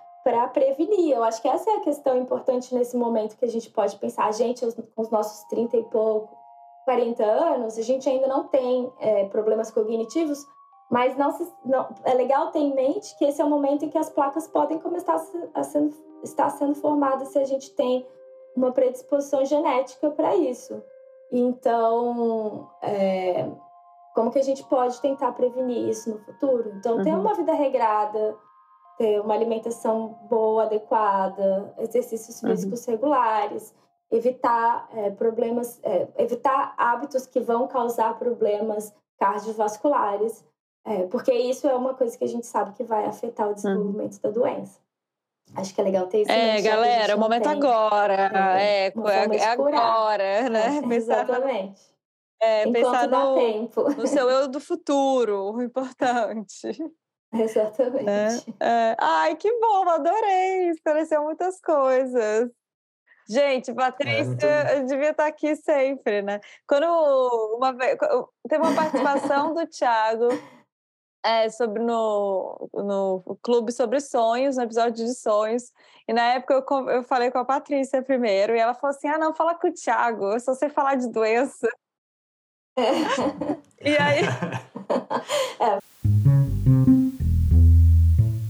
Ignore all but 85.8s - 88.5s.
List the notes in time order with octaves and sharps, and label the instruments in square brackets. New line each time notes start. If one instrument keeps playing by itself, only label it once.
[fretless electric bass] G#2
C#3
G1
C3
C4
E1
E2
A2